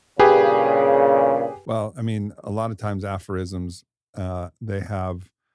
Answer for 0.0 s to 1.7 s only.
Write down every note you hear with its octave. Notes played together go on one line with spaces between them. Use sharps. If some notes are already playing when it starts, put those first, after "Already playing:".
G2 A#2 C#3 G4 G#4 B4